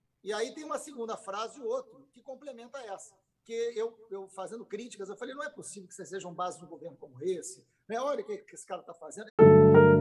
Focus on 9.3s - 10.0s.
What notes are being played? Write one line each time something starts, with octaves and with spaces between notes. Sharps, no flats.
G2 D3 F#3 A3 A4
A#4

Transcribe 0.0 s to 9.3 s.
E aí tem uma segunda frase, o outro, que complementa essa que eu, eu fazendo críticas, eu falei, não é possível que vocês sejam base de um governo como esse. Né? Olha o que, esse cara está fazendo.